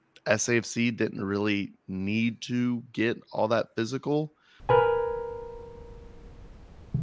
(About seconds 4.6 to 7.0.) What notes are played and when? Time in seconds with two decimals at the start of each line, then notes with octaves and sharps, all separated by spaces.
4.69 A#4 B4 G#5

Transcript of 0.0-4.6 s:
SAFC didn't really need to get all that physical,